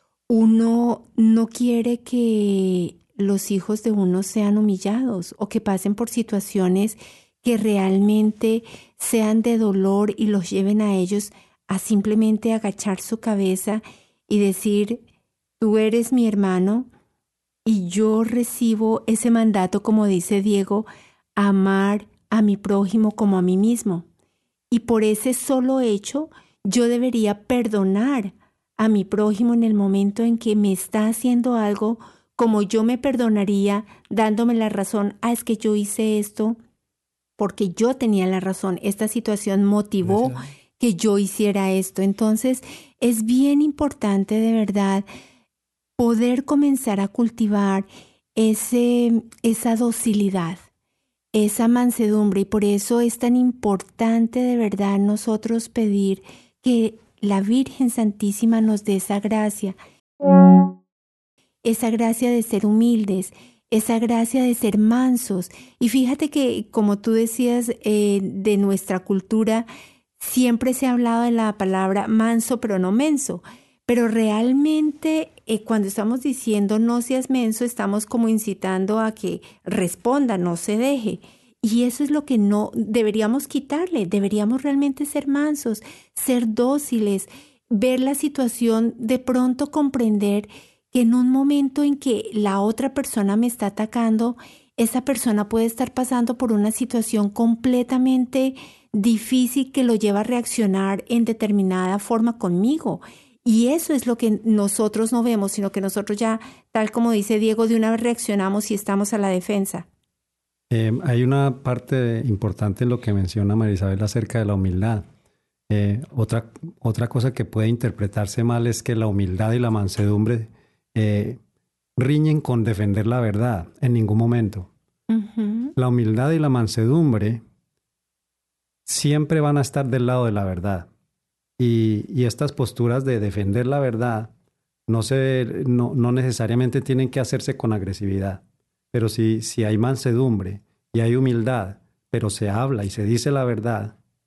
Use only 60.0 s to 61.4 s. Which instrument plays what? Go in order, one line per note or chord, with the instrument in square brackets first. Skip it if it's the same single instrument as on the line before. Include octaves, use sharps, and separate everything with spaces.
[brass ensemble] F#3 C#4